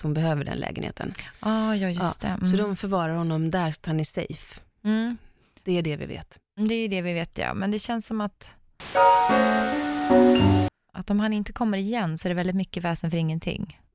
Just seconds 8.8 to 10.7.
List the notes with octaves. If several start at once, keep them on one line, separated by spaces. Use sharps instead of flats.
A#4 C#5 F#5 D#6
A3 C#4 F#4 C5
D4
F#3 B3 C#4 F#4
G2 F7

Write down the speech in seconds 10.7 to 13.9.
att om han inte kommer igen så är det väldigt mycket väsen för ingenting.